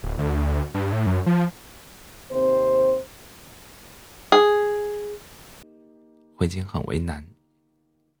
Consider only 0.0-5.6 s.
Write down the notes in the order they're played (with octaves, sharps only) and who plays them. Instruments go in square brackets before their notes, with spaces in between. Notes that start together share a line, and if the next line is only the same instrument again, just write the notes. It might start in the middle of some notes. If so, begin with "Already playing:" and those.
[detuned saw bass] D1
D2
G2
A2
F#2
F3
[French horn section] D#2 C3 C4 C5
[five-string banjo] G#4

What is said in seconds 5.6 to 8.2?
灰鲸很为难。